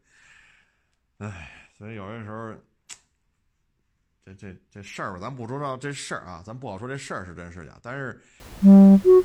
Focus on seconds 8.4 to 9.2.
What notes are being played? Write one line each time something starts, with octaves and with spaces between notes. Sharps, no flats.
G3
F#4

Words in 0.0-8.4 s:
哎，所以有些时候。这这这事儿吧，咱不知道这事儿啊，咱不好说这事儿是真是假，但是